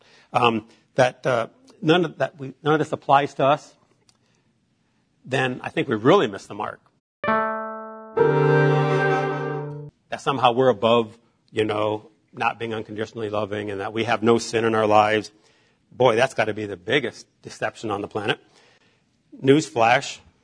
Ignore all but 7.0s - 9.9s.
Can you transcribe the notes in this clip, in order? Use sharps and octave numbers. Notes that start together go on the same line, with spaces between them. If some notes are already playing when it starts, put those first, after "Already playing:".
A3 D5
D3 C4 G4 A4 A#4